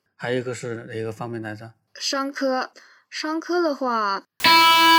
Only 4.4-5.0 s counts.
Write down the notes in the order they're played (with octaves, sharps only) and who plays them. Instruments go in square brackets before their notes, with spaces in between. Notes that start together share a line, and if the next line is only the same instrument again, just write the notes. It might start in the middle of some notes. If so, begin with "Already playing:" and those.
[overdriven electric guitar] E4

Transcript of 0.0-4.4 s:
还有一个是哪个方面来着？商科，商科的话，